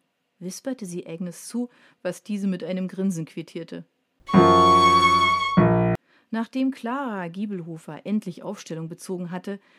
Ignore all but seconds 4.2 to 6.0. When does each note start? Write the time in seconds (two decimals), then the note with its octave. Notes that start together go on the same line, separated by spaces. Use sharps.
4.34 F#2 F3 C#6
5.57 A#1